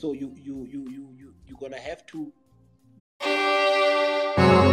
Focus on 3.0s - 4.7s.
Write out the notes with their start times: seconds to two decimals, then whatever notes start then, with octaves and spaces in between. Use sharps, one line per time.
3.20 D4 G4
4.37 F#2 C3 G#3 F#4 C#5